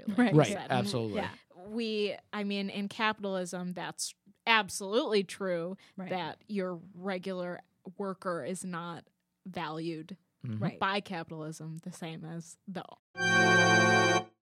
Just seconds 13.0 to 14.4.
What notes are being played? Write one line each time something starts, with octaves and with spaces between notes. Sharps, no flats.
A2 F3 F#4 G5 G6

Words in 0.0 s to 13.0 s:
Like Right. Right, said. Absolutely. yeah We, I mean, in capitalism, that's absolutely true. right That your regular worker is not valued Mhm. by capitalism the same as the